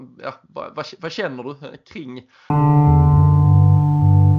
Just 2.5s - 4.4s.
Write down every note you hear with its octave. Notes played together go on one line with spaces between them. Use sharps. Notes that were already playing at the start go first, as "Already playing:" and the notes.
Already playing: D3
C#3
E2
E2
F#2
G2
G2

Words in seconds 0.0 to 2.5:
ja, vad, vad, vad känner du kring